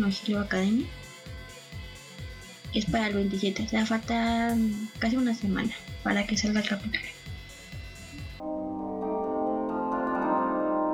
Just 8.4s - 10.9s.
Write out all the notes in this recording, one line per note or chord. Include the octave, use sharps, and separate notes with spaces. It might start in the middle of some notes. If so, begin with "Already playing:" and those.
Already playing: G3 C4 D#4
G2
D3
A3 D#4 G4
C3
C3
F3
C3 D4 F4
D4 F4
G3
C4 D#4
C3
G3